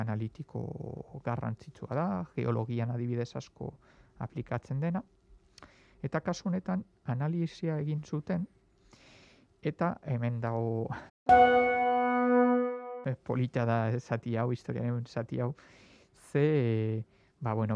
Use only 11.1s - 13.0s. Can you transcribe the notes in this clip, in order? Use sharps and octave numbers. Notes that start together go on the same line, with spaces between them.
B3 F#5